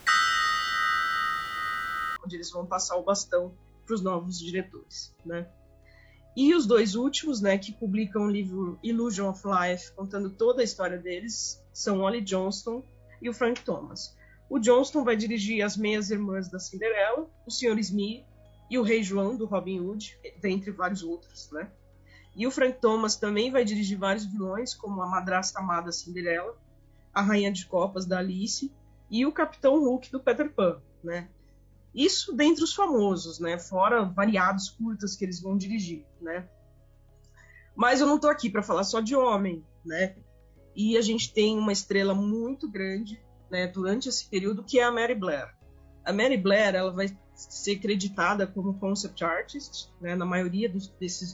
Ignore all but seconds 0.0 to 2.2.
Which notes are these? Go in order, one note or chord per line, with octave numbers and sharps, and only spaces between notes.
D#6 E6 F#6 G6 A#6 B6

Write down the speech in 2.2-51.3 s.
Onde eles vão passar o bastão para os novos diretores, né? E os dois últimos, né, que publicam o livro Illusion of Life, contando toda a história deles, são Ollie Johnston e o Frank Thomas. O Johnston vai dirigir As Meias Irmãs da Cinderela, O Sr. Smith e O Rei João, do Robin Hood, dentre vários outros, né? E o Frank Thomas também vai dirigir vários vilões, como a Madrasta Amada Cinderela, a Rainha de Copas da Alice e o Capitão Hulk do Peter Pan, né? Isso dentre os famosos, né? Fora variados curtas que eles vão dirigir, né? Mas eu não estou aqui para falar só de homem, né? E a gente tem uma estrela muito grande, né, durante esse período que é a Mary Blair. A Mary Blair, ela vai ser creditada como concept artist, né, na maioria dos, desses